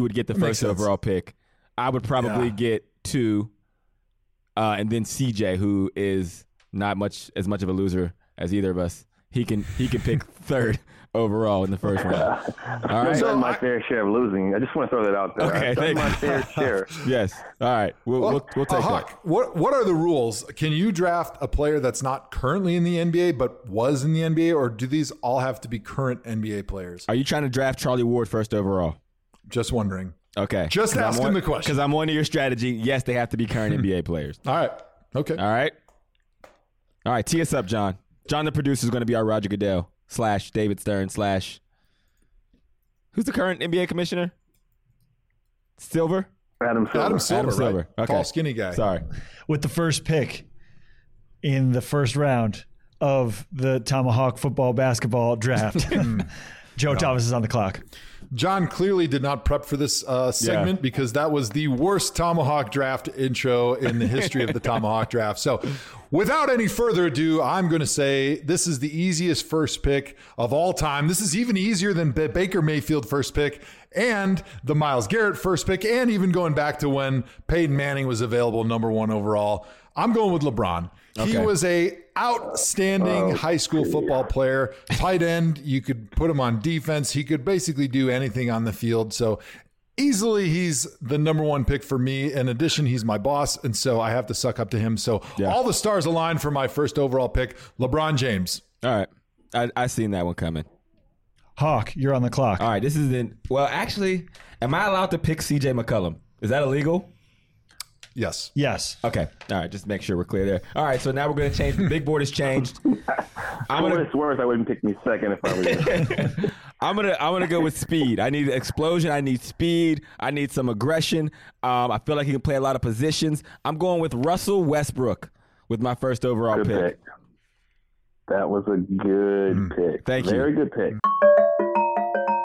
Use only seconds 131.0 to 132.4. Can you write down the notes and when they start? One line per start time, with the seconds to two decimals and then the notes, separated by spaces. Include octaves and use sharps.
131.04 C#6
131.22 D5
131.37 E5
131.59 F4
131.75 A#5
131.97 F5
132.15 C#5
132.28 A#5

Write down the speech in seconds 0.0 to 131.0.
would get the makes first overall pick. I would probably Yeah. get two, uh, and then CJ, who is not much as much of a loser as either of us. He can he can pick third overall in the first round. All right. I've done my fair share of losing. I just want to throw that out there. Okay, I've done thank my you. fair share. Yes. All right. We'll we'll, we'll take uh, that. What what are the rules? Can you draft a player that's not currently in the NBA but was in the NBA, or do these all have to be current NBA players? Are you trying to draft Charlie Ward first overall? Just wondering. Okay. Just I'm asking on- the question. Because I'm on to your strategy. Yes, they have to be current NBA players. All right. Okay. All right. All right. Tee us up, John. John, the producer, is going to be our Roger Goodell slash David Stern slash. Who's the current NBA commissioner? Silver? Adam Silver. Adam Silver, Adam Silver. right? Okay. Tall, skinny guy. Sorry. with the first pick in the first round of the ThomaHawk football basketball draft. Hmm. Joe Thomas is on the clock. John clearly did not prep for this uh, segment Yeah. because that was the worst ThomaHawk draft intro in the history of the ThomaHawk draft. So, without any further ado, I'm going to say this is the easiest first pick of all time. This is even easier than B- Baker Mayfield first pick and the Myles Garrett first pick, and even going back to when Peyton Manning was available number one overall. I'm going with LeBron. He was a outstanding high school football player, tight end. You could put him on defense. He could basically do anything on the field. So easily he's the number one pick for me. In addition, he's my boss, and so I have to suck up to him. So Yeah. all the stars align for my first overall pick, LeBron James. All right. I, I seen that one coming. Hawk, you're on the clock. All right. This is in. Well, actually, am I allowed to pick CJ McCollum? Is that illegal? Yes. Yes. Okay. All right. Just make sure we're clear there. All right. So now we're going to change. The big board has changed. I'm gonna what it's worth, I wouldn't pick me second if I were you. I'm gonna I'm gonna go with speed. I need explosion. I need speed. I need some aggression. Um, I feel like he can play a lot of positions. I'm going with Russell Westbrook with my first overall Good pick. pick. That was a good pick. Thank you. Very good pick.